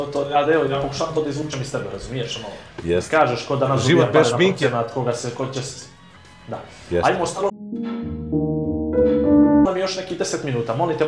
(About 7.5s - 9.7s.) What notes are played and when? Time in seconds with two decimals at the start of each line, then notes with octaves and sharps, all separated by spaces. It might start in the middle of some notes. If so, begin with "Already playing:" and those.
Already playing: G#3
7.72 A#3
8.02 D#2
8.32 D#3
8.63 D#2
8.93 D2 B4
9.24 D2 D4
9.43 D4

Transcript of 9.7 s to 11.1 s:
nam je još neki 10 minuta, molim te,